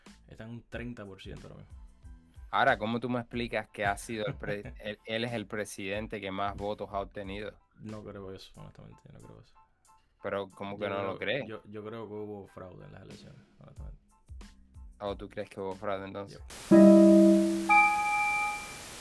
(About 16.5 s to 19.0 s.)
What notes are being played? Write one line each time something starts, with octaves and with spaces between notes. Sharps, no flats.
G3 E4 D#5
G#5 D#6 D7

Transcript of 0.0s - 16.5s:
Está en un 30% ahora mismo. Ahora, ¿cómo tú me explicas que ha sido el él, es el presidente que más votos ha obtenido? No creo eso, honestamente, no creo eso. Pero, ¿cómo que no lo crees? Yo, yo creo que hubo fraude en las elecciones, honestamente. ¿O tú crees que hubo fraude entonces?